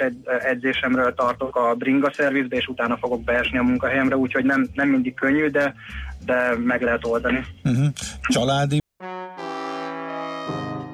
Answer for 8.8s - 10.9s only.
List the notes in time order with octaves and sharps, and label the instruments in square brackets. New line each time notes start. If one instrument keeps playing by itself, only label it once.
[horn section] F#3
[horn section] E3 C#4 [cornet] G4
[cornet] D#5
[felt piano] D#2 G#2 C3